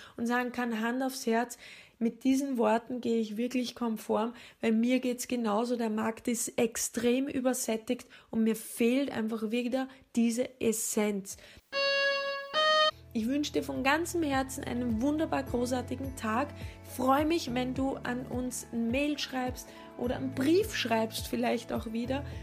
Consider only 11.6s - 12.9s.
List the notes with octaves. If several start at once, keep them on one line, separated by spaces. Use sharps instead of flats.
C#5
D#5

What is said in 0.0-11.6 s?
und sagen kann, Hand aufs Herz, mit diesen Worten gehe ich wirklich konform, weil mir geht's genauso. Der Markt ist extrem übersättigt und mir fehlt einfach wieder diese Essenz.